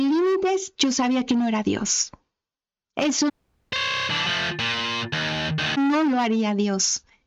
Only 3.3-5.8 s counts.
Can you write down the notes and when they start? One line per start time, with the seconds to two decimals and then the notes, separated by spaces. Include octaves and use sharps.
3.73 C5 C#5
4.10 E3 D4
4.26 F3 A3
4.59 A#2
5.13 D#2
5.59 D2 D#3